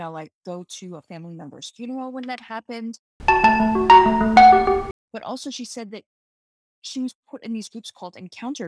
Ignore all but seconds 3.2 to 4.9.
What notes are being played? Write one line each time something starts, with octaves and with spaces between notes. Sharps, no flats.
F#4 A5
A3 A5
A3
F#4
F#4 A#5
A3
A3
A#3 F#5
G4
G4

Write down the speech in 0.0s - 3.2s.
know, like go to a family member's funeral when that happened.